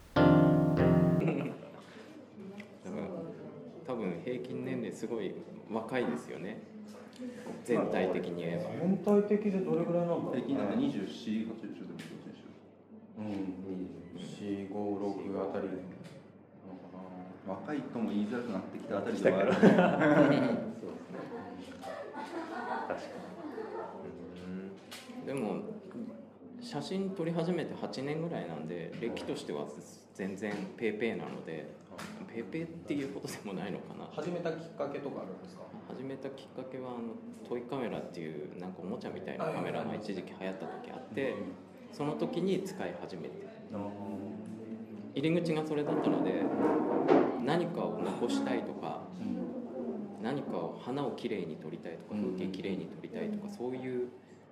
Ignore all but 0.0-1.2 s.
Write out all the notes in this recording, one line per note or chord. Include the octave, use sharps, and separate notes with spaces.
F2 C3 D#3 D4 F4
F2 C3 D#3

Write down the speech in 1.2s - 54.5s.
うん、多分平均年齢すごい若いですよね全体的に言えば。全体的でどれぐらいなんだろう、ね、平均なんか24、8でも選 うん 4、5、6あたりなのか 手若いとも言いづらくなってきたあたりではある。確かに。でも 写真撮り始めて8年ぐらいなんで歴としては 全然ペーペーなのでペーペーっていうことでもないのかな。な始めたきっかけとかあるんですか？始めたきっかけはあのトイカメラっていうなんかおもちゃみたいなカメラが一時期流行った時あってその時に使い始めて。入り口がそれだったので何かを残したいとか何かを花をきれいに撮りたいとか風景きれいに撮りたいとかそういう